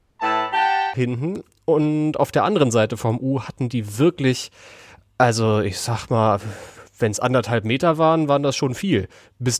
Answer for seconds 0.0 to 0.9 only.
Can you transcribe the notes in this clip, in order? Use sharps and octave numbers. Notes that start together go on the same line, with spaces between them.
A2 E4 B4 A5
G4 F#5 G5 A5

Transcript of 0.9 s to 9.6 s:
hinten und auf der anderen Seite vom U hatten die wirklich, also ich sag mal, wenn es anderthalb Meter waren, waren das schon viel, bis